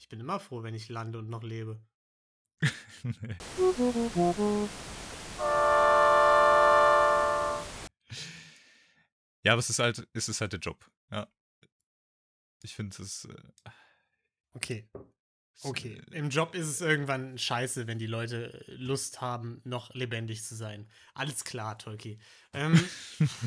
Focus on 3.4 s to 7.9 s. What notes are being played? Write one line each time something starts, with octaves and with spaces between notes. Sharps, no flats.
F#4
B3
A#3
F3
G#3
A3 F4 D5